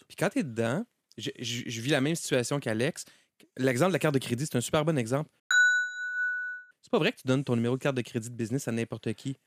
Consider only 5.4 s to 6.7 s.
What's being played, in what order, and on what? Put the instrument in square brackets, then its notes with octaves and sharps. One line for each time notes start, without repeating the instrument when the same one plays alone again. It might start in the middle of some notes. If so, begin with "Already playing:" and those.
[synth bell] F#6